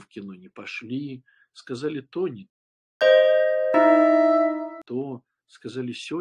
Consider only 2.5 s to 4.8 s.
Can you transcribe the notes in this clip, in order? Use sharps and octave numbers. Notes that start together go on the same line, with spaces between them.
C5 D#5 G6
D#4 E4 D#5 E5